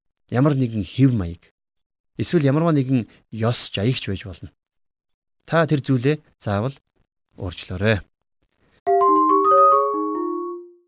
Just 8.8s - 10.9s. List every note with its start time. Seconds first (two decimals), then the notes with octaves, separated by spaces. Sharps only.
8.87 G4 F5
9.01 C6
9.08 D#4
9.16 C6
9.29 G4 C#6
9.45 D#6
9.51 C#5
9.58 D#6
9.72 G#4 C#6
9.94 D#4
10.15 F4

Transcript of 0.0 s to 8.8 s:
ямар нэгэн хэв маяг, эсвэл ямарваа нэгэн ёс жаягч байж болно. Та тэр зүйлээ заавал өөрчлөөрэй.